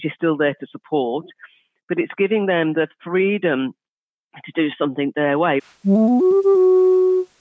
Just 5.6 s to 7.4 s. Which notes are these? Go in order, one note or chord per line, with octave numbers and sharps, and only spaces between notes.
G3
A3
B3
F#4
G4
G4
F#4